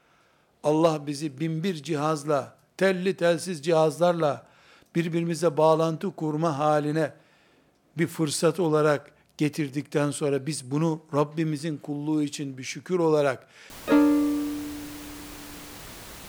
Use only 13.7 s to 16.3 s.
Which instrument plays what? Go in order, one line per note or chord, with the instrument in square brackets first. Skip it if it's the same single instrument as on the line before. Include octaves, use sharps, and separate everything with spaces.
[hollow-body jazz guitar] D4 A#4 C#5 D#5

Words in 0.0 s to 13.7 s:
Allah bizi binbir cihazla, telli telsiz cihazlarla birbirimize bağlantı kurma haline bir fırsat olarak getirdikten sonra biz bunu Rabbimizin kulluğu için bir şükür olarak